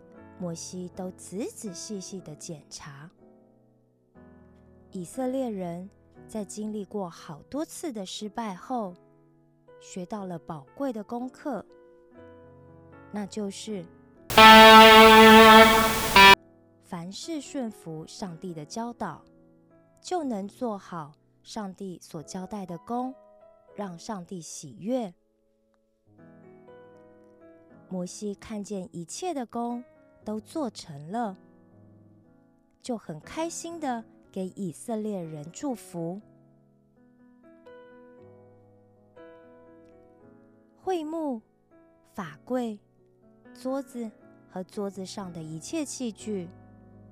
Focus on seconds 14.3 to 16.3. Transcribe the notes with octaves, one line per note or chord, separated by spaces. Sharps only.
A3
G3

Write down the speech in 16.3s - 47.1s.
凡事顺服上帝的教导。就能做好上帝所交代的工，让上帝喜悦。摩西看见一切的工都做成了，就很开心的给以色列人祝福。会幕、法柜、桌子和桌子上的一切器具、